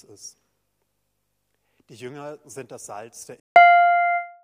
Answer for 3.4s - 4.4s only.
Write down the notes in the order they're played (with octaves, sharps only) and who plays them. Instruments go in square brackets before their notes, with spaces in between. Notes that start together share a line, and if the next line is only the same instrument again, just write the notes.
[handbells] F5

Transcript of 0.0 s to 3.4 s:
ist. Die Jünger sind das Salz der